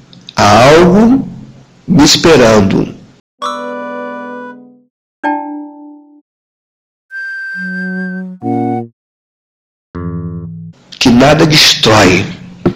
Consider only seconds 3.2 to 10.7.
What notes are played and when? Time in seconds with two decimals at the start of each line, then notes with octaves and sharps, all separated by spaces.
3.42 D3 G#3 B3 B4 D5 C#6 D6 E6
5.24 D4 E4 D5 G5 A5 A#5
7.12 G6
7.55 F#3
8.42 A#2 C#4 F#5
9.95 F2 G#2 E3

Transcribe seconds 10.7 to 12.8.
que nada destrói.